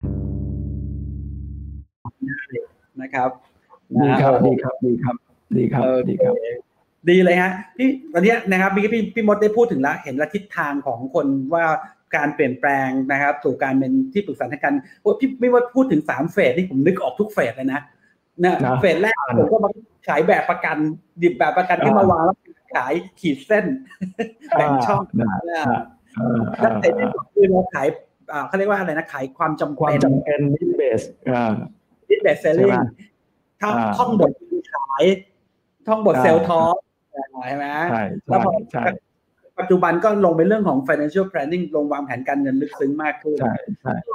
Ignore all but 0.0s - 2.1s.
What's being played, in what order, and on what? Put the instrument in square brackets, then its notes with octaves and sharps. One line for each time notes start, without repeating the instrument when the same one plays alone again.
[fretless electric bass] C#2 G2